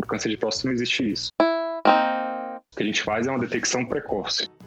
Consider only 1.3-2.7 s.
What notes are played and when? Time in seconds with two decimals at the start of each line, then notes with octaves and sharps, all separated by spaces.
1.40 E4
1.85 A#3 C4 D#4